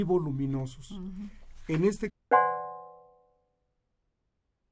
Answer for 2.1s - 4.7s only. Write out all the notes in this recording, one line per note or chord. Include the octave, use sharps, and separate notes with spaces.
B4 C5 D5 F#5 G#5 C6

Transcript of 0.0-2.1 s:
voluminosos. En este